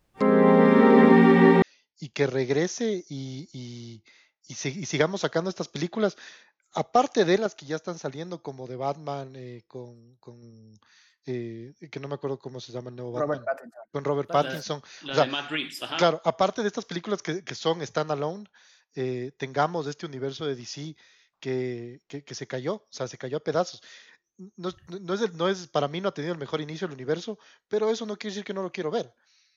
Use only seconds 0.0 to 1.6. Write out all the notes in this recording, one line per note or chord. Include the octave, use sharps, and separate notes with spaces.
F3 G#3 A#3 C4 C#4 G4 A#4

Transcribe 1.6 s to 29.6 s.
y que regrese y, y, y, se, y, sigamos sacando estas películas, aparte de las que ya están saliendo, como de Batman, eh, con, con eh, que no me acuerdo cómo se llama el nuevo Robert Batman, Pattinson. con Robert Pattinson. La O sea, de Matt Reeves, ajá. Claro, aparte de estas películas que, que son standalone, eh, tengamos este universo de DC que, que, que se cayó, o sea, se cayó a pedazos. No, no- es, el- no es, para mí no ha tenido el mejor inicio del universo, pero eso no quiere decir que no lo quiero ver.